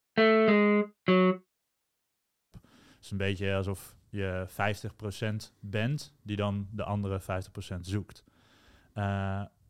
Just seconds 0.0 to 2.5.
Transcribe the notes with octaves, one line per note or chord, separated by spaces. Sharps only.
A3
G#3
F#3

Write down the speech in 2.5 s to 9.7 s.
Het is een beetje alsof je 50% bent die dan de andere 50% zoekt. Uh,